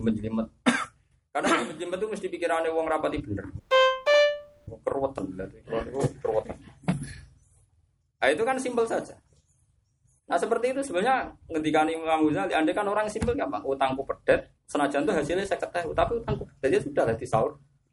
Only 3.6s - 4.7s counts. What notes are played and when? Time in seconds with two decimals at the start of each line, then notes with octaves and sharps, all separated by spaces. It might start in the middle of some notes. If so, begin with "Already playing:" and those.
3.71 C5
4.07 D5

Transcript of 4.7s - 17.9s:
keruwetan, keruwetan. Nah itu kan simpel saja. Nah seperti itu sebenarnya ketika Imam Ghazali, anda kan orang simpel nggak pak? Utangku pedet, senajan itu hasilnya saya ketahui, tapi utangku pedet ya sudah lah di sahur